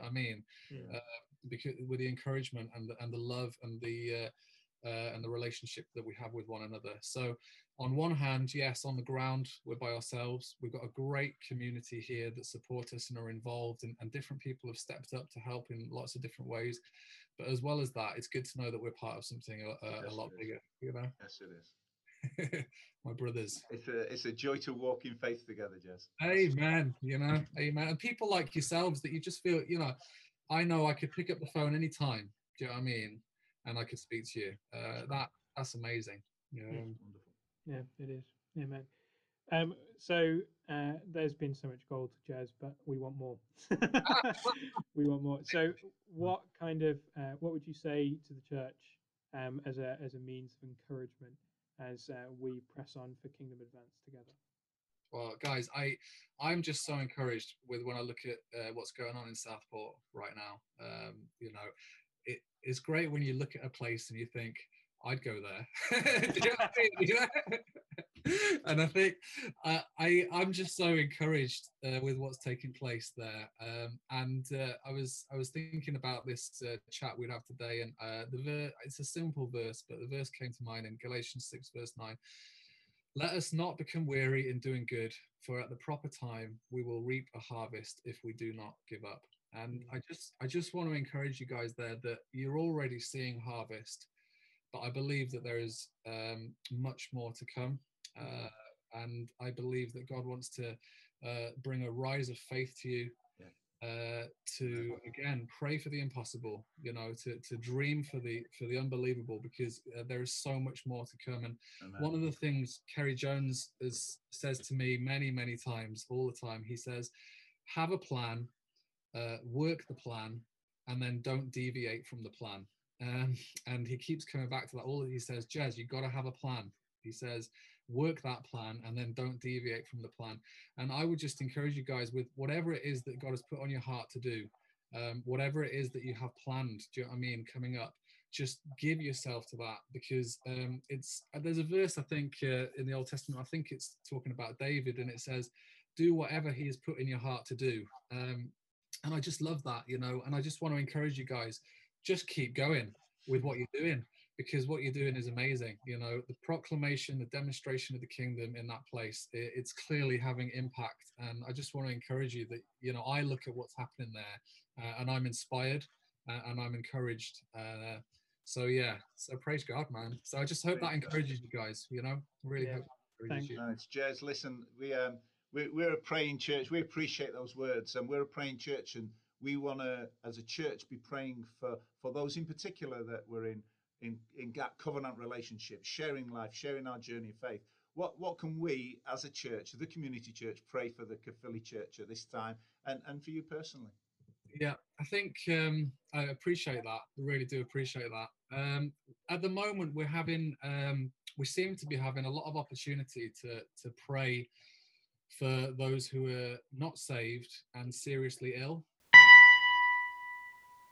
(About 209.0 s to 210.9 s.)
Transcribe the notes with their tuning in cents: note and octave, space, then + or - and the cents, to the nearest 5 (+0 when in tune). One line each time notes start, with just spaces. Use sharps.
B5 -5